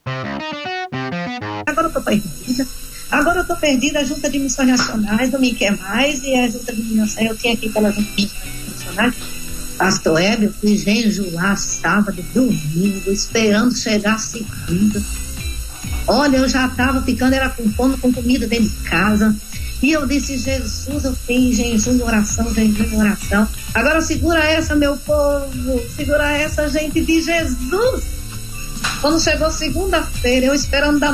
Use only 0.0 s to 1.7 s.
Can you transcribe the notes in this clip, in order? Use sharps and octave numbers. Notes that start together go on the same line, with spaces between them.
C3
C#2
D#4
D4
F#4
C3
F3
B3
G#2